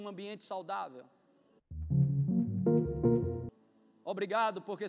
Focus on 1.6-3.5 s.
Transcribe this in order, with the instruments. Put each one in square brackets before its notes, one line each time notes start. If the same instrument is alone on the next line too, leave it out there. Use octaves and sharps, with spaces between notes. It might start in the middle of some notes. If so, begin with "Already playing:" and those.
[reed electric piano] D#2
C#3 F3
C#3
F#3 A#3
G#2
D#3 A#3 F4 A#4
C#2
B2 A#3 F4 A#4
F2